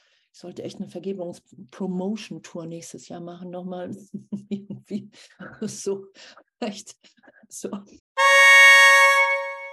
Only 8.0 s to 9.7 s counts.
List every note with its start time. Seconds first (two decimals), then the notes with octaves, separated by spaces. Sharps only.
8.19 C#5 A#5